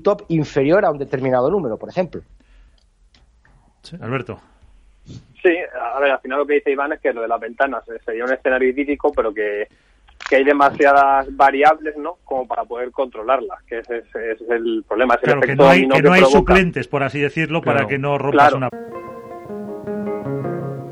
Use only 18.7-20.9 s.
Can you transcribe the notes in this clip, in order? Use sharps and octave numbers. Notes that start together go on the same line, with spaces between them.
A#3
F4 C5
A#3
F4 C5
G#3
D#4 G#4 C#5
G#3
D#4 G#4 C#5
C#3
F3 A#3 F4
C#3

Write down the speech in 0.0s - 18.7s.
top inferior a un determinado número, por ejemplo. Alberto. Sí, a ver, al final lo que dice Iván es que lo de las ventanas sería un escenario idílico, pero que, hay demasiadas variables, ¿no? Como para poder controlarlas, que ese, es el problema. claro, que no hay, que no hay suplentes, por así decirlo, para que no rompas una